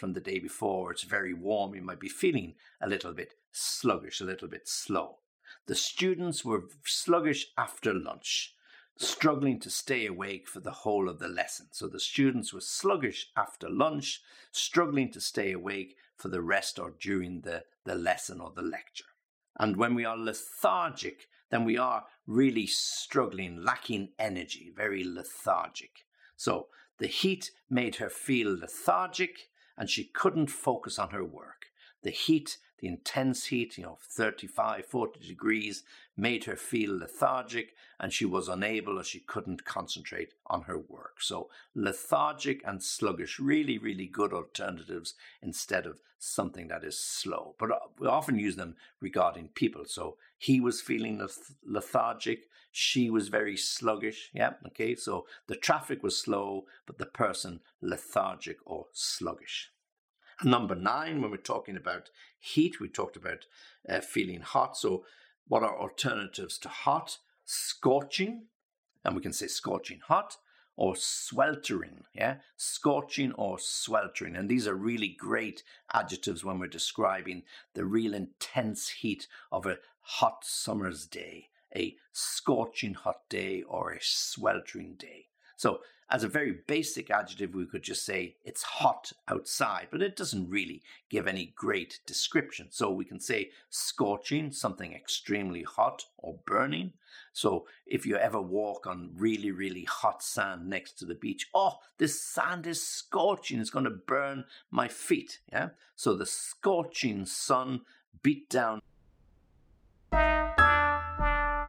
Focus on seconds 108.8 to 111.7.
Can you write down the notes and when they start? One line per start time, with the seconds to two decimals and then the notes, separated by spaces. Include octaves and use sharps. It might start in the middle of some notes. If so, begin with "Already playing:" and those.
110.12 G#1 D#4 E5
110.58 E2 D4 E6 G#6
111.19 E1 D4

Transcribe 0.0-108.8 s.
from the day before, it's very warm, you might be feeling a little bit sluggish, a little bit slow. The students were sluggish after lunch. struggling to stay awake for the whole of the lesson. So the students were sluggish after lunch, struggling to stay awake for the rest or during the, the lesson or the lecture. And when we are lethargic, then we are really struggling, lacking energy, very lethargic. So the heat made her feel lethargic and she couldn't focus on her work. The heat the intense heat, you know, 35, 40 degrees, made her feel lethargic and she was unable or she couldn't concentrate on her work. So, lethargic and sluggish, really, really good alternatives instead of something that is slow. But uh, we often use them regarding people. So, he was feeling lethargic, she was very sluggish. Yeah, okay. So, the traffic was slow, but the person lethargic or sluggish. Number nine, when we're talking about heat, we talked about uh, feeling hot. So, what are alternatives to hot? Scorching, and we can say scorching hot or sweltering, yeah? Scorching or sweltering. And these are really great adjectives when we're describing the real intense heat of a hot summer's day, a scorching hot day or a sweltering day. So, as a very basic adjective, we could just say it's hot outside, but it doesn't really give any great description. So, we can say scorching, something extremely hot or burning. So, if you ever walk on really, really hot sand next to the beach, oh, this sand is scorching, it's going to burn my feet. Yeah. So, the scorching sun beat down